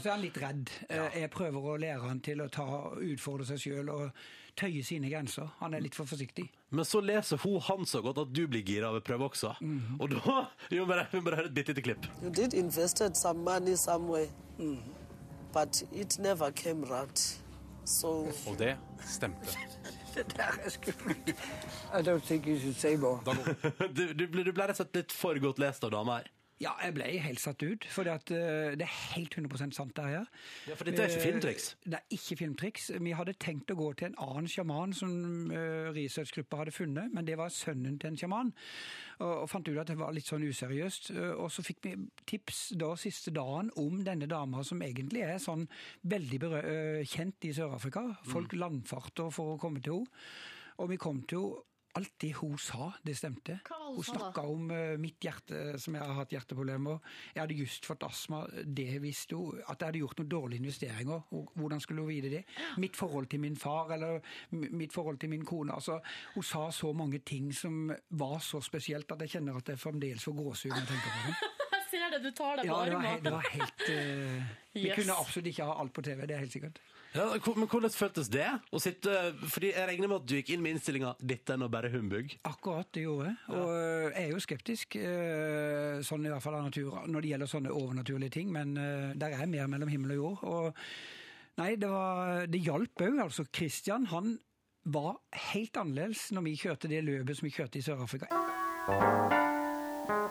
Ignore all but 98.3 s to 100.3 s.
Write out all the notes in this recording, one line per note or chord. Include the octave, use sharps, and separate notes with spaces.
E4 F#4
F#5
G2 A5
G#2 G3 A#3 G4
D4 D5 F5 F#5 A#5 B5
G#3